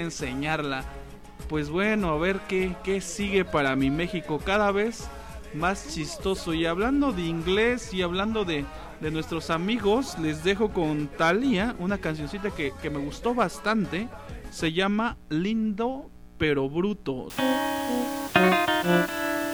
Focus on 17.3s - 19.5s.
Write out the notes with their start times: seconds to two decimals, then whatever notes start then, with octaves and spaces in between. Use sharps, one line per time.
17.39 C4 C#4 D#4
17.87 B3
18.36 F#3 D#4 F4
18.43 F#4
18.52 D#4 F4
18.68 D#4 F4
18.84 F3 D4 E4
19.08 D4 E4